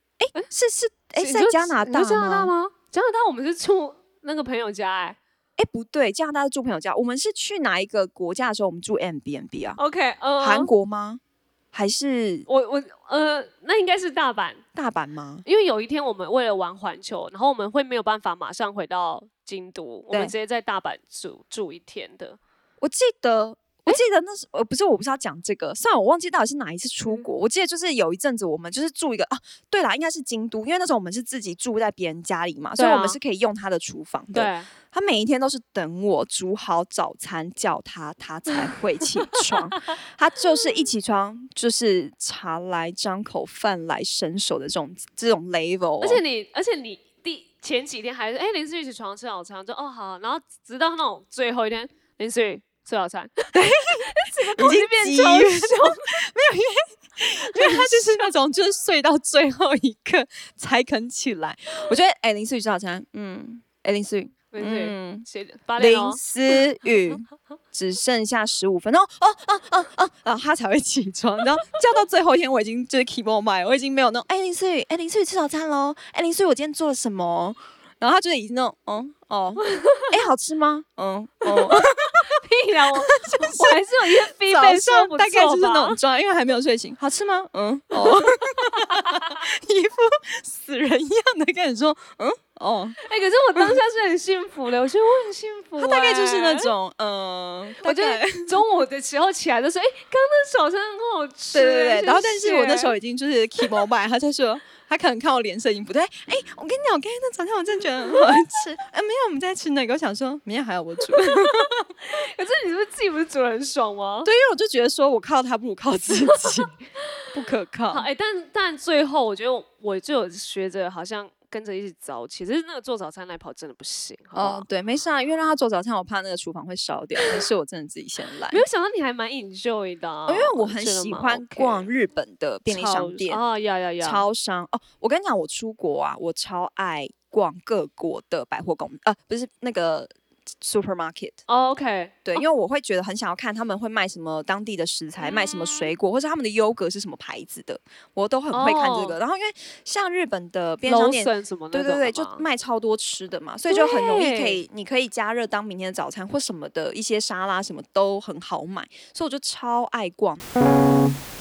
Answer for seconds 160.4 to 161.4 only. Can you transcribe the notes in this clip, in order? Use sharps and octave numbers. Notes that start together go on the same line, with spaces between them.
C#3 B3 C#4